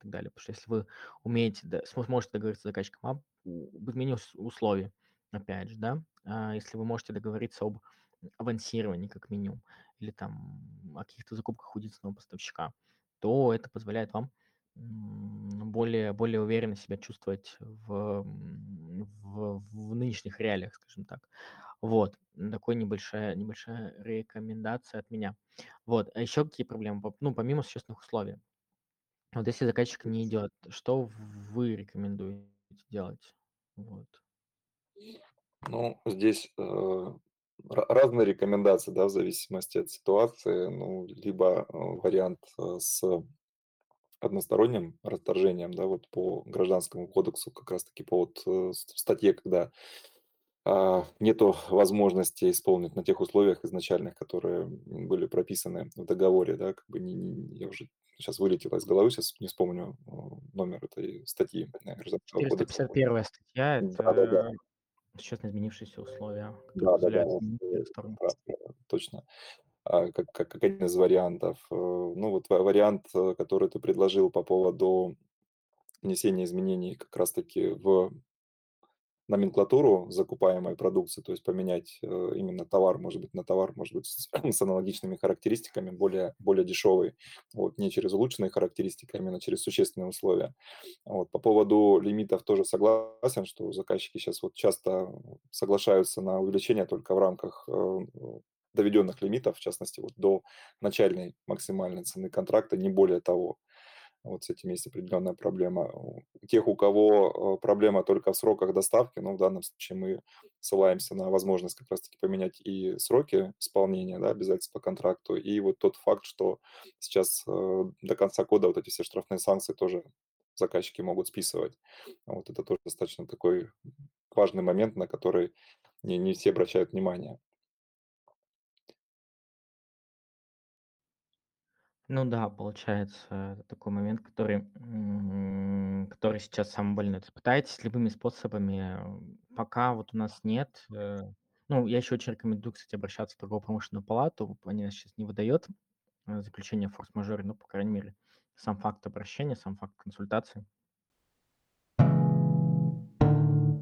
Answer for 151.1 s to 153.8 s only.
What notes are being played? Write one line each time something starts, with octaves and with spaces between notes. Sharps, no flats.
A#2 C#3 E3 G#3
A2 D3 D#3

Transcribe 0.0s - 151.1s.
так далее. Потому что если вы умеете, сможете договориться с заказчиком об изменении условий, опять же, да, а если вы можете договориться об авансировании как минимум, или там о каких-то закупках у единственного поставщика, то это позволяет вам более, более уверенно себя чувствовать в, в, в нынешних реалиях, скажем так. Вот, такой небольшая, небольшая рекомендация от меня. Вот, а еще какие проблемы? Ну, помимо существенных условий. Вот если заказчик не идет, что вы рекомендуете делать? Вот. Ну, здесь э, разные рекомендации, да, в зависимости от ситуации. Ну, либо э, вариант э, с односторонним расторжением, да, вот по гражданскому кодексу, как раз-таки по вот э, статье, когда а, нету возможности исполнить на тех условиях изначальных, которые были прописаны в договоре, да, как бы не, не, я уже сейчас вылетела из головы, сейчас не вспомню э, номер этой статьи гражданского 451 кодекса. статья, это да, да, да. сейчас изменившиеся условия, которые да, да, да, да, точно. Как, как, как один из вариантов. Э, ну вот вариант, э, который ты предложил по поводу внесения изменений как раз-таки в номенклатуру закупаемой продукции, то есть поменять э, именно товар, может быть, на товар, может быть, с, с аналогичными характеристиками, более, более дешевый, вот, не через улучшенные характеристики, а именно через существенные условия. Вот, по поводу лимитов тоже согласен, что заказчики сейчас вот часто соглашаются на увеличение только в рамках доведенных лимитов, в частности, вот до начальной максимальной цены контракта, не более того. Вот с этим есть определенная проблема. У тех, у кого э, проблема только в сроках доставки, ну, в данном случае мы ссылаемся на возможность как раз-таки поменять и сроки исполнения, да, обязательств по контракту, и вот тот факт, что сейчас э, до конца года вот эти все штрафные санкции тоже заказчики могут списывать. Вот это тоже достаточно такой важный момент, на который не, не все обращают внимание. Ну да, получается, это такой момент, который, который сейчас самый больной. Есть пытаетесь любыми способами, пока вот у нас нет. Э, ну, я еще очень рекомендую, кстати, обращаться в торгово-промышленную палату. Они нас сейчас не выдает э, заключение форс-мажоре, но, по крайней мере, сам факт обращения, сам факт консультации